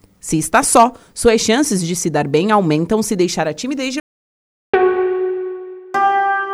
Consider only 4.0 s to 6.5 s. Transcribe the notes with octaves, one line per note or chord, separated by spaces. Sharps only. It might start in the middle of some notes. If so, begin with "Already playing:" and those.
F#4
G4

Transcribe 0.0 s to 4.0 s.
Se está só, suas chances de se dar bem aumentam se deixar a timidez de